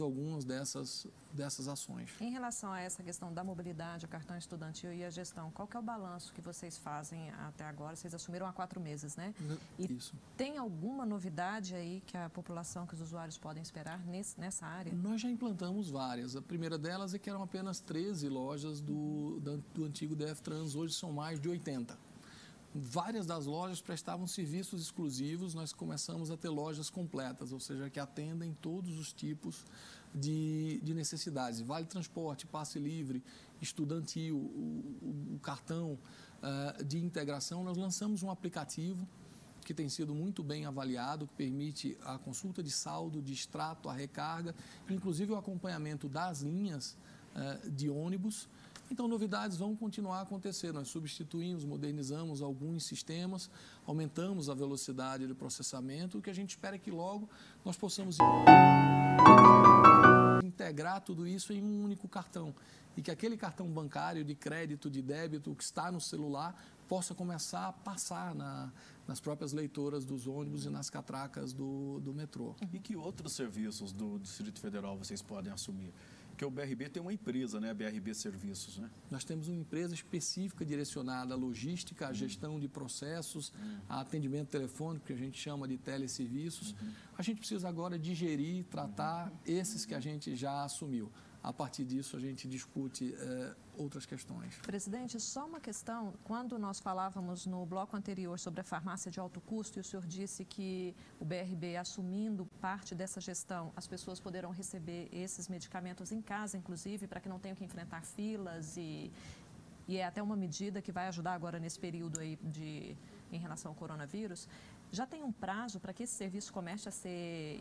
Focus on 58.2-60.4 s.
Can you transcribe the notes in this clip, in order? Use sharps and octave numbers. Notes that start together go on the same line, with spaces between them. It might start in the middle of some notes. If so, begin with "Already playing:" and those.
Already playing: B2 G#5 A5 B5
C#3 F#3 F#5 A5
B5
B2 G#3 A5 C#6
C#6
B5 D6
B5 D6
C#6 E6
B2 F#3 D6 F#6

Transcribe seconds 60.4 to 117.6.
integrar tudo isso em um único cartão e que aquele cartão bancário de crédito, de débito que está no celular possa começar a passar na, nas próprias leitoras dos ônibus e nas catracas do, do metrô. E que outros serviços do Distrito Federal vocês podem assumir? Porque o BRB tem uma empresa, né? A BRB Serviços, né? Nós temos uma empresa específica direcionada à logística, à uhum. gestão de processos, uhum. a atendimento telefônico, que a gente chama de teleserviços. Uhum. A gente precisa agora digerir, tratar uhum. esses que a gente já assumiu a partir disso a gente discute é, outras questões. Presidente, só uma questão. Quando nós falávamos no bloco anterior sobre a farmácia de alto custo e o senhor disse que o BRB assumindo parte dessa gestão, as pessoas poderão receber esses medicamentos em casa, inclusive, para que não tenham que enfrentar filas e, e é até uma medida que vai ajudar agora nesse período aí de em relação ao coronavírus. Já tem um prazo para que esse serviço comece a ser